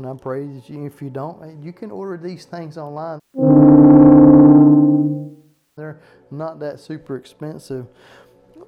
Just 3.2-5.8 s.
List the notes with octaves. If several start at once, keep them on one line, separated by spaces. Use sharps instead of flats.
D3 D#3 C4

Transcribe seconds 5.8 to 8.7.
They're not that super expensive.